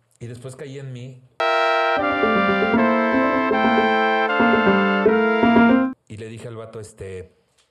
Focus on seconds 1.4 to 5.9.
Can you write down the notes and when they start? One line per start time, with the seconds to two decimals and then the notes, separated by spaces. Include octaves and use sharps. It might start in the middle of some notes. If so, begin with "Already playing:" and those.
Already playing: F4 A#4 E5 G5
1.97 C4 D4 G4 D5 F5
2.10 D4
2.23 A3
2.36 G3
2.48 G3
2.62 A3
2.73 A#3 E4 A4 C5
3.12 C4
3.23 D4
3.32 C4
3.51 A3 E4 A4 C5 G5
3.64 A#3
3.77 A3
4.27 D4 A4 C5 F5
4.40 A#3
4.53 A3
4.66 G3
5.05 A3 E4 A#4 F5
5.43 A#3
5.56 A#3
5.69 C4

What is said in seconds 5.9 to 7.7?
y le dije al vato, este,